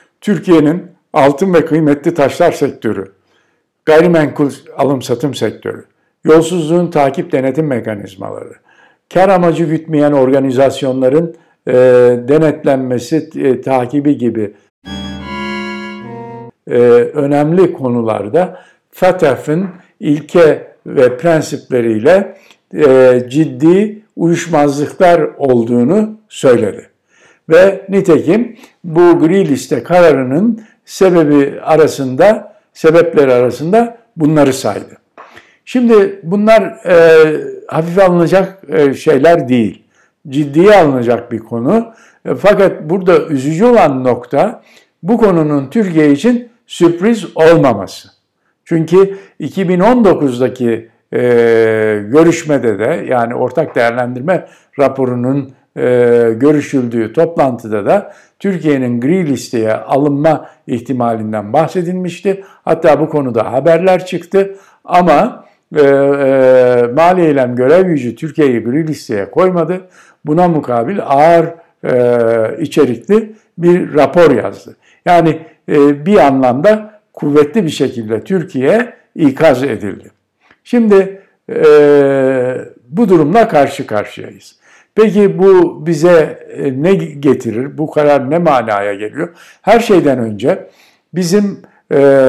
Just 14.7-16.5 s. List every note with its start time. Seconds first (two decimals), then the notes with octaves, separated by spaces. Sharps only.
14.85 D#2 C#3 G3 D4 G5 G#6
15.21 G#3 F4 C#5 B5 C6 F6
15.99 B2 A#3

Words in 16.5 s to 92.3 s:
e, önemli konularda FATF'ın ilke ve prensipleriyle e, ciddi uyuşmazlıklar olduğunu söyledi. Ve nitekim bu gri liste kararının sebebi arasında, sebepleri arasında bunları saydı. Şimdi bunlar e, hafife alınacak e, şeyler değil. Ciddiye alınacak bir konu. E, fakat burada üzücü olan nokta bu konunun Türkiye için sürpriz olmaması. Çünkü 2019'daki e, görüşmede de yani ortak değerlendirme raporunun e, görüşüldüğü toplantıda da Türkiye'nin gri listeye alınma ihtimalinden bahsedilmişti. Hatta bu konuda haberler çıktı ama e, e, mali eylem görev gücü Türkiye'yi gri listeye koymadı. Buna mukabil ağır e, içerikli bir rapor yazdı. Yani e, bir anlamda kuvvetli bir şekilde Türkiye ikaz edildi. Şimdi e, bu durumla karşı karşıyayız. Peki bu bize e, ne getirir? Bu karar ne manaya geliyor? Her şeyden önce bizim e,